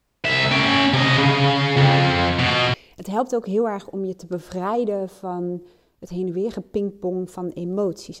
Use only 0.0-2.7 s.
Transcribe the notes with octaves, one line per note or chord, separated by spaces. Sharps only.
C2 E5
C#4 G5
C3 D#5
C#3
F2
B2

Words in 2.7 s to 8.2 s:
Het helpt ook heel erg om je te bevrijden van het heen en weer gepingpong van emoties.